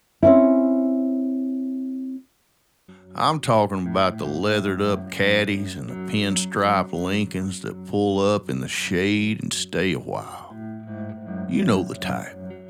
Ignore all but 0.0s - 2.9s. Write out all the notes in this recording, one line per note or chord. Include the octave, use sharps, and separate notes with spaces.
C4 C#4 E4